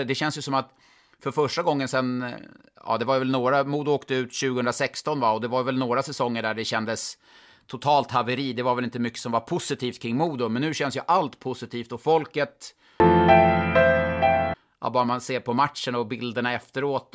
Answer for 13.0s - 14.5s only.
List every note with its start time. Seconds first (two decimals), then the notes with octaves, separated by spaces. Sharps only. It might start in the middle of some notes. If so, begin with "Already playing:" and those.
Already playing: F2 E3 A3 C4 F4 A4
13.28 E5 G5
13.75 C5 E5
14.22 E5 G5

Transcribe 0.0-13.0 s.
det? Det känns ju som att för första gången sen, eh, ja det var väl några, Modo åkte ut 2016 va, och det var väl några säsonger där det kändes totalt haveri. Det var väl inte mycket som var positivt kring Modo, men nu känns ju allt positivt och folket